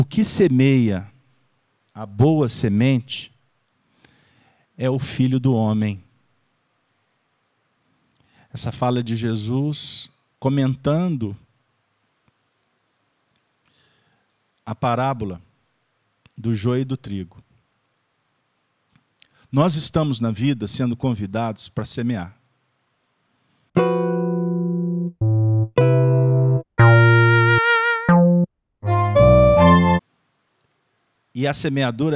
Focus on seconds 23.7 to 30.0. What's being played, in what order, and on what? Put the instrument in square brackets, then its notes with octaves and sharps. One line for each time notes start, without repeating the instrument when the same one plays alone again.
[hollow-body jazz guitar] F3 F#4 B4
[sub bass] A2
[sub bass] C3 [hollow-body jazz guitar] E4 B4
[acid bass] A#2 [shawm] A#4
[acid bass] F3
[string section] G#2 F4
[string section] B1 [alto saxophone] D5
[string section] F2 A5 C6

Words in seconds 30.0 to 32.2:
E a semeadura